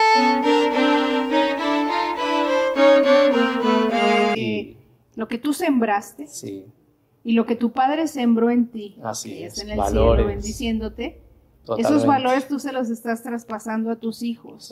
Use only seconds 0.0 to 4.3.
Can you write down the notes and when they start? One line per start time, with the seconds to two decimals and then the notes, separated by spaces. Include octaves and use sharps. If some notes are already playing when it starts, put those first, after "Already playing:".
Already playing: A4
0.15 B3 C#4
0.44 C4 D4 A#4
0.73 C4 D4 A#4
1.30 C#4 D#4
1.59 D4 E4 A4
1.89 D#4 F4
2.18 D4 E4 B4
2.47 C5
2.76 C#4 D#4 C#5
3.05 C4 D4 C#5
3.34 A#3 C4 A#4
3.62 A3 B3 B4
3.91 G#3 A#3 F5